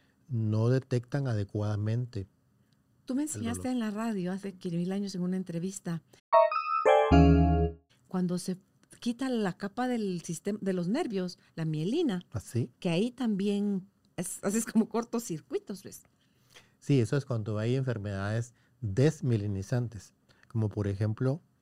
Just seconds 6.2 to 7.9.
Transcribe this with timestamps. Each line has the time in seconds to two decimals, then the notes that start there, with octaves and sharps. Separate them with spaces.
6.33 D#5 E5 A#5 C#6
6.51 D#6 E6
6.85 A4 C5 D5 E5 G5 G#5
7.11 D#2 D#3 E3 C#4 G#4 F5